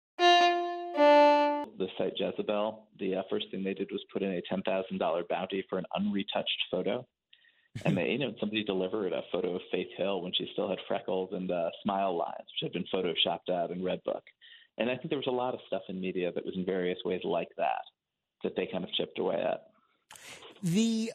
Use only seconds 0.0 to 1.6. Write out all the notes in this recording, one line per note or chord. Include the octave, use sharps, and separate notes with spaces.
F4
D4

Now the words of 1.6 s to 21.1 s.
this site Jezebel, the uh, first thing they did was put in a ten thousand dollar bounty for an unretouched photo and they, you know, somebody delivered a photo of Faith Hill when she still had freckles and uh, smile lines, which had been photoshopped out in Redbook. And I think there was a lot of stuff in media that was in various ways like that that they kind of chipped away at. The